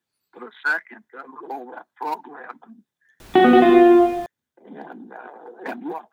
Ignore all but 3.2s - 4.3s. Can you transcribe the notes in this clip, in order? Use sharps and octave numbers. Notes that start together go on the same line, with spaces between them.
F#4
B3
F#4
F4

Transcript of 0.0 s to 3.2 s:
for a second to roll that program and